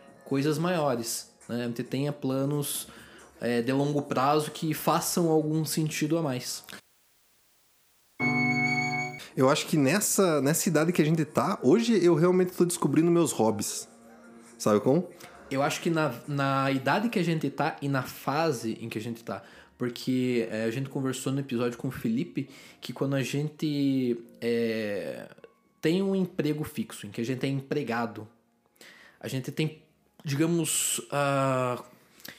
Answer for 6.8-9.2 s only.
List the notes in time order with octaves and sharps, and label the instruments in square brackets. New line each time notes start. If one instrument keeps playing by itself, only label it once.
[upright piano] B2 D3 [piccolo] C#7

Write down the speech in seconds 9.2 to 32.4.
Eu acho que nessa, nessa idade que a gente tá, hoje eu realmente estou descobrindo meus hobbies. Sabe como? Eu acho que na, na idade que a gente tá e na fase em que a gente tá. Porque é, a gente conversou no episódio com o Felipe que quando a gente é, tem um emprego fixo, em que a gente é empregado, a gente tem, digamos, uh,